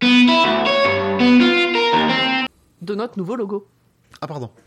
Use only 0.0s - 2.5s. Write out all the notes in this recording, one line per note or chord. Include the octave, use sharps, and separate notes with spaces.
B3
E4
D2
C#5
G2
B3
F4
A#4
D#2
C4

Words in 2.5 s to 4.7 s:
De notre nouveau logo. Ah pardon.